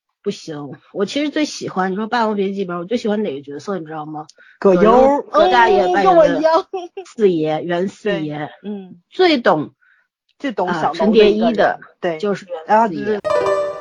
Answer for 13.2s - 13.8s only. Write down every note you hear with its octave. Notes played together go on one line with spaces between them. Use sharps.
D#5
D5
B4
G4
D5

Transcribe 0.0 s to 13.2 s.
不行。我其实最喜欢你说《霸王别姬》里边，我最喜欢哪个角色？你知道吗？葛优，葛大爷扮演的四爷，袁四爷，嗯，最懂。最懂小陈蝶衣的，对，就是袁四爷。